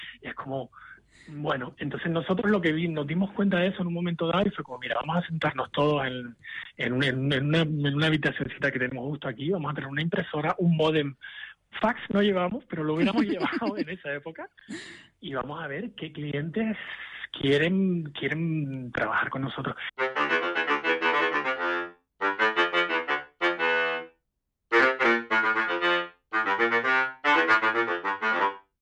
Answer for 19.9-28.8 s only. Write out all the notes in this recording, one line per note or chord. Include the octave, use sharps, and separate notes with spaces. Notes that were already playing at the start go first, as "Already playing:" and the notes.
C3
D2 D3
E2 E3
F2 F3
E2 E3
D2 D3
E2 E3
E2 E3
D3
E2 E3
D2 D3
C3
F2
G2
A2
F2 F3
F2 F3
E2 E3
D2 D3
F2 F3
E2 E3
A#2
C3
C3
A#2
A2
A2
A2
F2 F3
F2 F3
A2
G2
A#2
A#2
C3
D3
E2 E3
A2
A2
A#2
F2
G2
A2
F2
G2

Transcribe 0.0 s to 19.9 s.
Y es como, bueno, entonces nosotros lo que vi, nos dimos cuenta de eso en un momento dado y fue como, mira, vamos a sentarnos todos en, en, una, en una habitacióncita que tenemos justo aquí, vamos a tener una impresora, un modem. Fax no llevamos, pero lo hubiéramos llevado en esa época y vamos a ver qué clientes quieren quieren trabajar con nosotros.